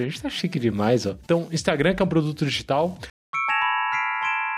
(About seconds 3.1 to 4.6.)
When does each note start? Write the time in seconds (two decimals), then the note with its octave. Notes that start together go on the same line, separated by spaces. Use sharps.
3.33 C#6 E6 C#7 D7
3.48 G#5 A5 G#6 A#6 E7 F7
3.62 B5
3.92 F6 B6 C7 D7
4.22 A5 C6 G#6 D7 E7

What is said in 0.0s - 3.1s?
A gente tá chique demais, ó. Então, Instagram, que é um produto digital,